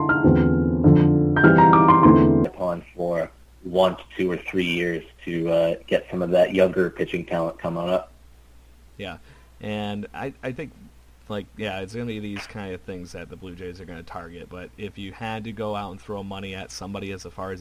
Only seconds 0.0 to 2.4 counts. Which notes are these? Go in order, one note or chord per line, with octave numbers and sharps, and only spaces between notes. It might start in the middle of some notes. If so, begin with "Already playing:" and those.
Already playing: D3 E4 A5 C6
F6
E2 D3 A3 C4 F4
F2 D3 F3
G6
E3 G3 C4 E4 F6
A#5
D6
C6
E2 D3 A3 C4 E4 C6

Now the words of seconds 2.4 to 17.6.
upon for one to two or three years to uh, get some of that younger pitching talent coming up. Yeah, and I, I think like yeah, it's going to be these kind of things that the Blue Jays are going to target. But if you had to go out and throw money at somebody as far as